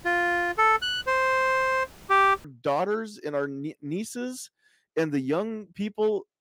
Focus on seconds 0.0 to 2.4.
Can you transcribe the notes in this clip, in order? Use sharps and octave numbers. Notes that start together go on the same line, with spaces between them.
F4
A4
F#6
C5
G4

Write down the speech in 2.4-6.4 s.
daughters and our nieces and the young people